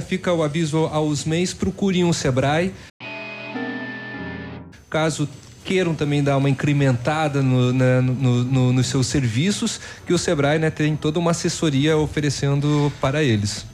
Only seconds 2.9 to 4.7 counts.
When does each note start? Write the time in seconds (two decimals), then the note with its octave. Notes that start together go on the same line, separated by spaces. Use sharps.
3.02 B2 G#3 D4 E5 D#7
3.54 B3 C4 A#4 A6
4.14 F2 D#3 G3 C#4